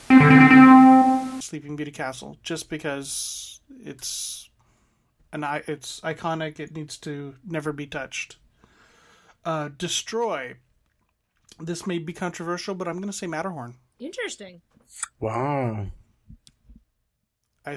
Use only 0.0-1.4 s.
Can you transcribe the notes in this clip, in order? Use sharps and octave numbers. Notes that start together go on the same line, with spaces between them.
C4
D3
C4
C4
C4